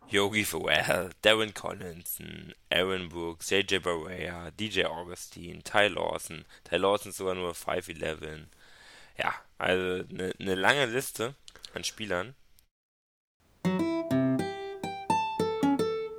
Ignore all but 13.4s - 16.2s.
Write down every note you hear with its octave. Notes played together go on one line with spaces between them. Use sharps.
F#3
E4
C3
G4
G5
A5
A4
C#4
A4